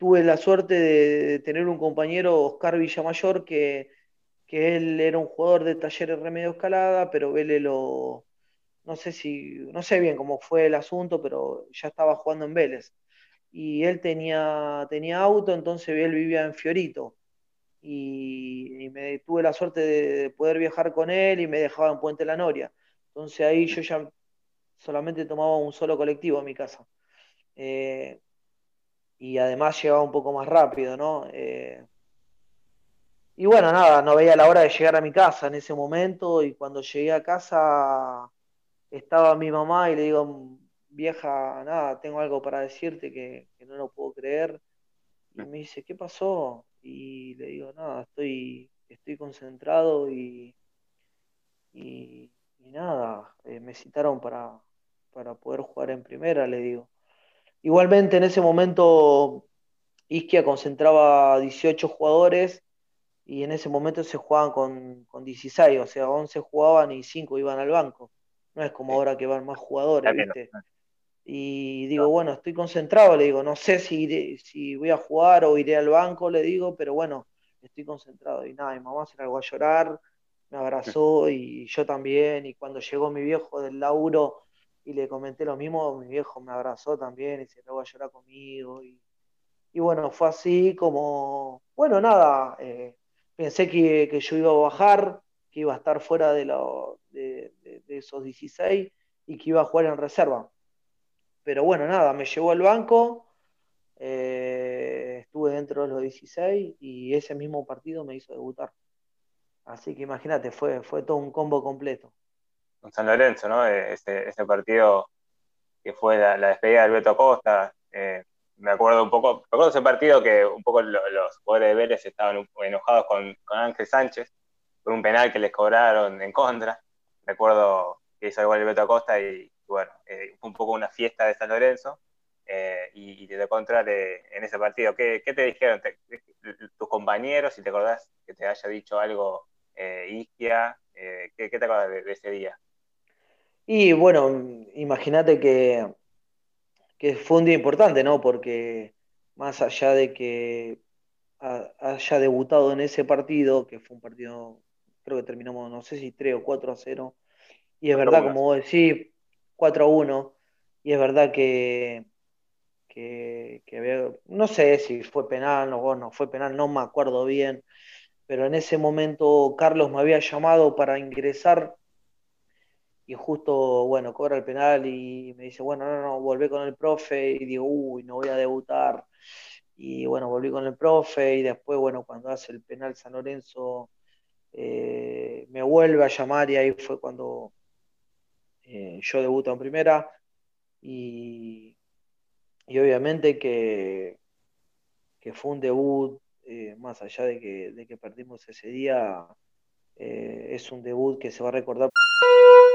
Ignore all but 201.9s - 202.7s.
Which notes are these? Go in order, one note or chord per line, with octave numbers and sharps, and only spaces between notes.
F6
B4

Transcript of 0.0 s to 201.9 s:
tuve la suerte de, de tener un compañero, Oscar Villamayor, que, que él era un jugador de Talleres Remedio Escalada, pero Vélez lo, no sé si, no sé bien cómo fue el asunto, pero ya estaba jugando en Vélez. Y él tenía, tenía auto, entonces él vivía en Fiorito. Y, me tuve la suerte de, de poder viajar con él y me dejaba en Puente La Noria. Entonces ahí yo ya solamente tomaba un solo colectivo a mi casa. Eh, y además llegaba un poco más rápido, ¿no? Eh, y bueno, nada, no veía la hora de llegar a mi casa en ese momento y cuando llegué a casa estaba mi mamá y le digo, vieja, nada, tengo algo para decirte que, no lo puedo creer. Y me dice, ¿qué pasó? Y le digo, nada, estoy, estoy concentrado y, y, y nada, eh, me citaron para, para poder jugar en primera, le digo. Igualmente en ese momento Isquia concentraba 18 jugadores y en ese momento se jugaban con, con 16, o sea, 11 jugaban y 5 iban al banco. No es como ahora que van más jugadores, ¿viste? Y digo, bueno, estoy concentrado, le digo, no sé si, si voy a jugar o iré al banco, le digo, pero bueno, estoy concentrado. Y nada, mi mamá se largó a llorar, me abrazó y yo también. Y cuando llegó mi viejo del laburo y le comenté lo mismo, mi viejo me abrazó también y se largó a llorar conmigo. Y, y bueno, fue así como, bueno, nada, eh, pensé que, que, yo iba a bajar, que iba a estar fuera de, lo, de, de, de esos 16 y que iba a jugar en reserva pero bueno, nada, me llevó al banco, eh, estuve dentro de los 16 y ese mismo partido me hizo debutar. Así que imagínate, fue, fue todo un combo completo. Con San Lorenzo, ¿no? Eh, ese, ese partido que fue la, despedida del Beto Costa. Eh, me acuerdo un poco, me de ese partido que un poco los, los jugadores de Vélez estaban enojados con, con Ángel Sánchez por un penal que les cobraron en contra. Recuerdo que hizo igual el Beto Acosta y, bueno, eh, fue un poco una fiesta de San Lorenzo eh, y, y, te tocó entrar eh, en ese partido. ¿Qué, te dijeron tus compañeros, si te acordás que te haya dicho algo eh, Isquia? ¿qué, ¿qué, te acordás de, de, ese día? Y bueno, imagínate que, que fue un día importante, ¿no? Porque más allá de que haya debutado en ese partido, que fue un partido, creo que terminamos, no sé si 3 o 4 a 0, y es verdad, como vos decís, 4 a 1. Y es verdad que, que, no sé si fue penal o no fue penal, no me acuerdo bien. Pero en ese momento Carlos me había llamado para ingresar y justo, bueno, cobra el penal y me dice, bueno, no, no, volvé con el profe y digo, uy, no voy a debutar. Y bueno, volví con el profe y después, bueno, cuando hace el penal San Lorenzo, eh, me vuelve a llamar y ahí fue cuando eh, yo debuto en primera y, y obviamente que, que, fue un debut, eh, más allá de que, de que, perdimos ese día, eh, es un debut que se va a recordar